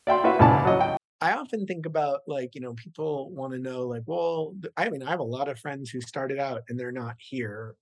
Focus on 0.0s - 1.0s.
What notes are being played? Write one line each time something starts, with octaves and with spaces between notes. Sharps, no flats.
D5 E5 G5 C6
E4 F#4 B4 E5 F5
C#2 G#2 E4 D5 A5 D6
F#3 D#5
G5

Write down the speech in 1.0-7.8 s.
I often think about like, you know, people want to know, like, well, I mean, I have a lot of friends who started out and they're not here.